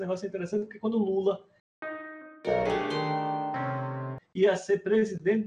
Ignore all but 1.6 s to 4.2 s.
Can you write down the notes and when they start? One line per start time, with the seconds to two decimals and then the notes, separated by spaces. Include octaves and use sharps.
1.82 D#4
2.45 B1 F#4 A#4 D5
2.65 A3 D4 G4 G#4 B4
2.90 D#3 C6
3.54 C3 C4 C#4